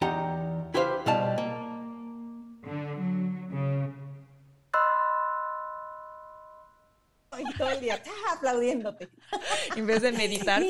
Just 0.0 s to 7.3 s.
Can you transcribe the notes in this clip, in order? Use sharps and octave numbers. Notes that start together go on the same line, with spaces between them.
E2 D#4 G4 F#5 A#5
E4 G4 B4 C5 F5
B2 G3 F5 A5
A#3
D3
F#3
C#3
D#5 B5 C6 E6 F#6 A6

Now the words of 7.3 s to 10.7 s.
Y todo el día aplaudiéndote. En vez de meditar Sí.